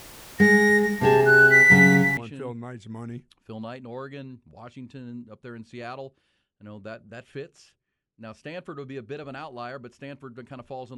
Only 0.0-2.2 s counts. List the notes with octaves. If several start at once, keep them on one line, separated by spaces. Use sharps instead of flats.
G#3 A#6
C3 G4 G#4 A5
F#6
B6
C#3 F#3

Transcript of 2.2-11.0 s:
want Phil Knight's money. Phil Knight in Oregon, Washington up there in Seattle. You know that that fits. Now Stanford would be a bit of an outlier, but Stanford kind of falls in